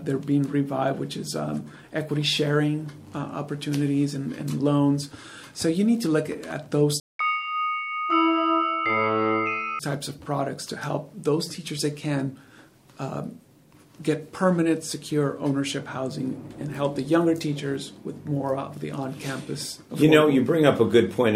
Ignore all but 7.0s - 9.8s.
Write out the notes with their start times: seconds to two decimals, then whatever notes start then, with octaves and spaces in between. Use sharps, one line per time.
7.19 D#6 C#7
8.10 E4 D#6 E6 C#7
8.86 A2 C7 C#7
9.46 D#7 E7